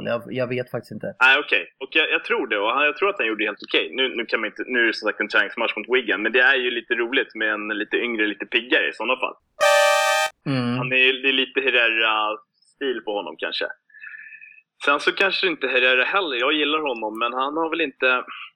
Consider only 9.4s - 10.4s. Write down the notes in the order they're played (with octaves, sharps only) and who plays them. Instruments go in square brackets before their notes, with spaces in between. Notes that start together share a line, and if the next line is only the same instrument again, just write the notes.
[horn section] D5 [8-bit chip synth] D#5 G5 A5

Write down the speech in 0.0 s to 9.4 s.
Jag, jag vet faktiskt inte. Nej, okej. Och jag, jag tror det. Och han, jag tror att han gjorde helt okej. Nu, nu, kan man inte, nu är det som sagt en träningsmatch mot Wigan, men det är ju lite roligt med en lite yngre, lite piggare i sådana fall.